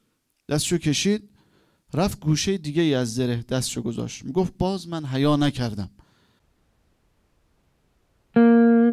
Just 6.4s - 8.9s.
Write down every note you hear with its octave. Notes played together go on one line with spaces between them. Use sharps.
A#3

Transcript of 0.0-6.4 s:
دستشو کشید رفت گوشه دیگه ای از زره دستشو گذاشت. می‌گفت باز من حیا نکردم.